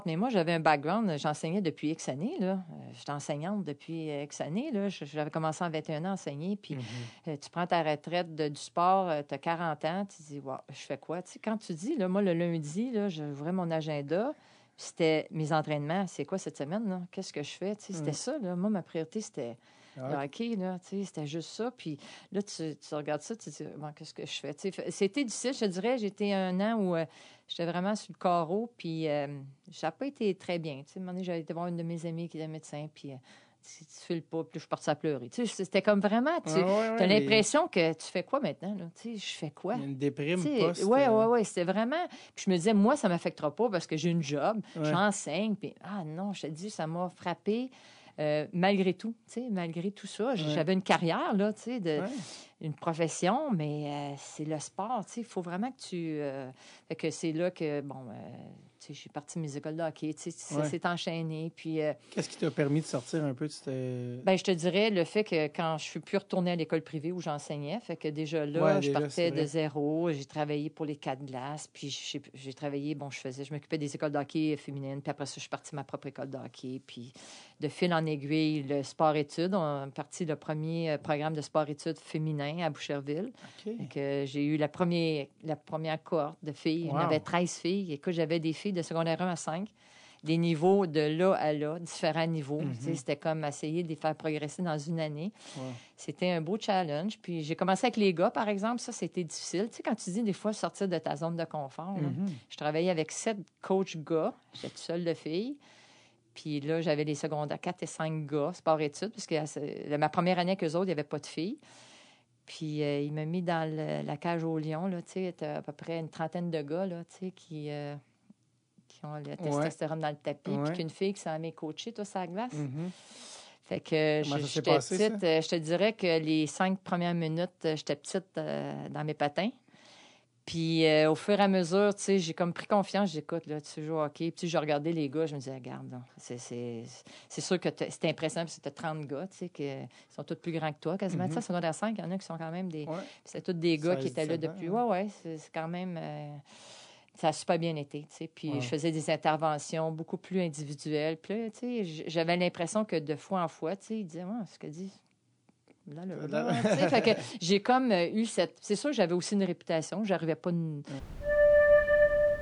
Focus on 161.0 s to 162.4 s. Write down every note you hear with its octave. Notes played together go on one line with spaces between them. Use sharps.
D5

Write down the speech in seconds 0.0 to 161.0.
Mais moi, j'avais un background, j'enseignais depuis X années là, Euh, j'étais enseignante depuis X années là. J'avais commencé en 21 ans à enseigner, puis euh, tu prends ta retraite de- du sport, tu as 40 ans, tu dis wow, je fais quoi? Tu sais, quand tu dis là, moi le lundi là, j'ouvrais mon agenda. C'était mes entraînements. C'est quoi cette semaine? Qu'est-ce que je fais? C'était ça. Là. Moi, ma priorité, c'était Ah le hockey, c'était juste ça. Puis là, tu, tu regardes ça, tu te dis, Bon, qu'est-ce que je fais? C'était difficile, je te dirais. J'étais un an où euh, j'étais vraiment sur le carreau, puis euh, ça n'a pas été très bien. À un moment donné, j'avais été voir une de mes amies qui était médecin, puis euh, tu, tu files pas, puis je suis partie à pleurer. Tu sais, c'était comme vraiment, tu ouais, ouais, as mais- l'impression que tu fais quoi maintenant? Là? Tu sais, je fais quoi? Une déprime Tu sais, post. ouais, euh, ouais, ouais, c'était vraiment. Puis je me disais, moi, ça m'affectera pas parce que j'ai une job, Ouais. j'enseigne, puis ah non, je te dis, ça m'a frappé. euh, malgré tout, tu sais, malgré tout ça, j'avais une carrière là, tu sais, de une profession, mais euh, c'est le sport, tu sais, il faut vraiment que tu, euh, que c'est là que bon, j'ai parti mes écoles de hockey, tu sais, ça Ouais. s'est enchaîné, puis euh, Qu'est-ce qui t'a permis de sortir un peu de cette. ben, je te dirais le fait que quand je suis plus retournée à l'école privée où j'enseignais, fait que déjà là, Ouais, je déjà, c'est partais de zéro. J'ai travaillé pour les quatre glaces, puis j'ai travaillé, bon, je faisais, je m'occupais des écoles de hockey féminines, puis après ça, je suis partie ma propre école de hockey, puis de fil en aiguille, le sport-études, on est parti le premier euh, programme de sport-études féminin à Boucherville. OK. Fait que j'ai eu la première, la première cohorte de filles. Wow. On avait 13 filles. Écoute, j'avais des filles de secondaire 1 à 5, des niveaux de là à là, différents niveaux. Mhm. C'était comme essayer de les faire progresser dans une année. Ouais. C'était un beau challenge. Puis j'ai commencé avec les gars, par exemple. Ça, c'était difficile. Tu sais, quand tu dis des fois sortir de ta zone de confort, là. Mhm. je travaillais avec sept coachs gars. J'étais toute seule de filles. Puis là, j'avais les secondaires 4 et 5 gars, sport-études, parce que ma première année avec eux autres, il n'y avait pas de filles. Puis euh, il m'a mis dans le- la cage au lion, là, tu sais, à peu près une trentaine de gars, là, tu sais, qui, euh, qui ont le testostérone dans le tapis, Ouais. puis qu'une fille qui s'en met coachée, toi, la glace. Mhm. Fait que ça s'est j'étais ça? petite, euh, je te dirais que les cinq premières minutes, euh, j'étais petite euh, dans mes patins. Puis euh, au fur et à mesure, tu sais, j'ai comme pris confiance. J'écoute, là, tu joues au hockey. Puis je regardais les gars, je me disais, regarde, c'est, c'est, c'est sûr que c'est impressionnant parce que t'as 30 gars, tu sais, qui sont tous plus grands que toi, quasiment. Tu sais, secondaire 5, il y en a qui sont quand même des... Ouais. Puis c'est tous des gars 16, qui étaient là 17 ans, depuis... Ouais, ouais, c'est, c'est quand même... euh, ça a super bien été, tu sais. Puis Ouais. je faisais des interventions beaucoup plus individuelles. Puis là, tu sais, j'avais l'impression que de fois en fois, tu sais, ils disaient, ouais, ce que dit... Là, là, Là, là, tu sais, fait que j'ai comme euh, eu cette. C'est sûr, j'avais aussi une réputation. J'arrivais pas. Tu